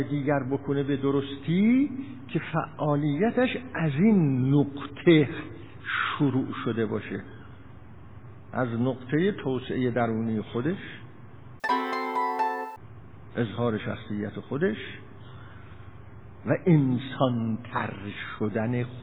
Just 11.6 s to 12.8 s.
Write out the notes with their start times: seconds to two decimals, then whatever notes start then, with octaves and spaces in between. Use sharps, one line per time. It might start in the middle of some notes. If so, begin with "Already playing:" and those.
11.64 A5
11.69 C4 F#4 A4 B5
11.93 C6
12.15 B5
12.39 A5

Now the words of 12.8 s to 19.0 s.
اظهار شخصیت خودش و انسان تر شدن